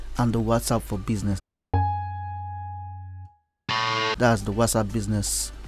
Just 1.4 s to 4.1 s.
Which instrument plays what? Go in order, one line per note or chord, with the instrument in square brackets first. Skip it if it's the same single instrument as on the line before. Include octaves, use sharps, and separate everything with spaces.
[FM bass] F#2 [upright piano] G#5
[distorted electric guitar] A4 C#5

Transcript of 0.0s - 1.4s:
and the WhatsApp for Business.